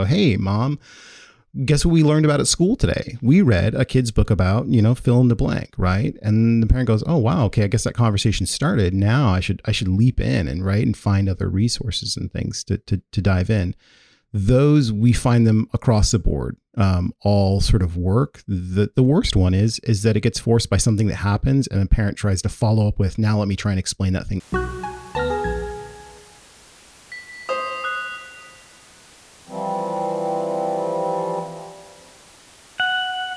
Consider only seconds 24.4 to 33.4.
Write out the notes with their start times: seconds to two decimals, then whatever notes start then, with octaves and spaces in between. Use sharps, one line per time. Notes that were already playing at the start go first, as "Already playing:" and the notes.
24.52 B1 F#4 F#6
24.83 G#5
25.15 D2 B3 A5 F6 A#6
25.30 G#4
25.44 A#1 G#6
27.12 B6
27.49 C5 D#6
27.84 D#6 F#6
29.48 E3 F3 G3 C4
32.80 F#5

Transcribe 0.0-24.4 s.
hey, mom, guess what we learned about at school today? We read a kid's book about, you know, fill in the blank, right? And the parent goes, "Oh, wow, okay, I guess that conversation started. Now I should I should leap in and right and find other resources and things to to, to dive in." Those we find them across the board, um, all sort of work. The the worst one is is that it gets forced by something that happens, and a parent tries to follow up with, "Now let me try and explain that thing